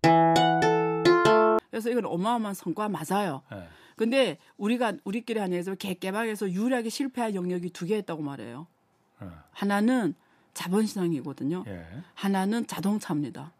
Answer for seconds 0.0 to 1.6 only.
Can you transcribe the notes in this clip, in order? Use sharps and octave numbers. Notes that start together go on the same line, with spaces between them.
E3
F#5
A4
F4
A3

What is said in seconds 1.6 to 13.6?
그래서 이건 어마어마한 성과 맞아요. 예. 근데 우리가 우리끼리 하는 얘기지만 개, 개방해서 유일하게 실패한 영역이 두개 있다고 말해요. 예. 하나는 자본시장이거든요. 예. 하나는 자동차입니다.